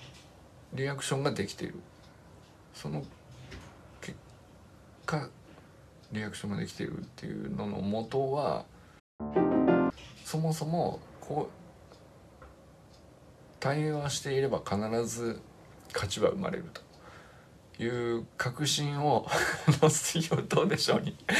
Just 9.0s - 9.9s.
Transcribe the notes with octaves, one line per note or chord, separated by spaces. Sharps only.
D2
C3 F3 D#4 G4
D2 C4 D#4
C3 F3 D4 F4